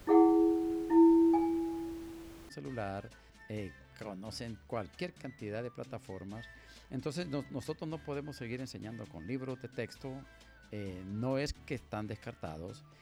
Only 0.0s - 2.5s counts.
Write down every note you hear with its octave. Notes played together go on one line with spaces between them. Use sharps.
E4 G#4 F#5
E4
G#5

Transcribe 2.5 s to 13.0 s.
celular, eh, conocen cualquier cantidad de plataformas. Entonces nosotros no podemos seguir enseñando con libros de texto, eh, no es que están descartados,